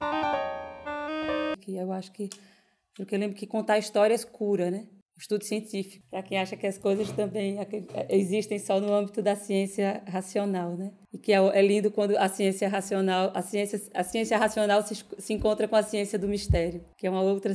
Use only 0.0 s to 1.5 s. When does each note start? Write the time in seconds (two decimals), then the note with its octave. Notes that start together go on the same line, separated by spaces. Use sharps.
0.01 D4 A#5 C6
0.12 D#4 G5 A5
0.22 D4 G5 A5
0.33 C#5 D#5
0.86 D4
1.08 D#4
1.22 D#5
1.28 C5 D5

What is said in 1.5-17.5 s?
que eu acho que porque eu lembro que contar histórias cura, né? Estudo científico, para quem acha que as coisas também existem só no âmbito da ciência racional, né? E que é, é lindo quando a ciência racional, a ciência, a ciência racional se, se encontra com a ciência do mistério, que é uma outra